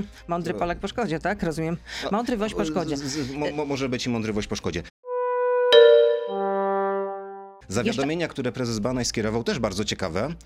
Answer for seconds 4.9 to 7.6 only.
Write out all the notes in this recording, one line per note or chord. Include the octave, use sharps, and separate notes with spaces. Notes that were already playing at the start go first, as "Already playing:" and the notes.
B4
A#4 D5
G3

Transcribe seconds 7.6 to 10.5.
Zawiadomienia, które prezes Banaś skierował, też bardzo ciekawe,